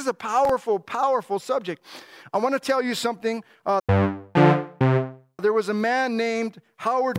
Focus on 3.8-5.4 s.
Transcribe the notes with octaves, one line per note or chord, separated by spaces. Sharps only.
G2
D3 F3
C3